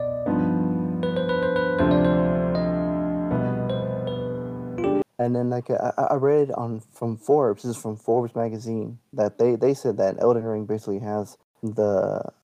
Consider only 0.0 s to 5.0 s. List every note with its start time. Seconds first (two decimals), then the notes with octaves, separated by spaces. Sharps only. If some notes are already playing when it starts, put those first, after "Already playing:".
Already playing: B2 D5 D#5
0.26 G2 F3 B3 D#4
1.03 B4
1.17 C5
1.29 B4
1.43 C5
1.56 B4
1.79 D2 C3 F3 C5
1.91 D5
2.05 C5
2.55 D#5
3.31 C2 B2 B3
3.70 C5
4.07 B4
4.78 F4
4.84 D3 G#3 D4 G4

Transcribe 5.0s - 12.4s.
and then like I, I read on from Forbes, this is from Forbes magazine, that they they said that Elden Ring basically has the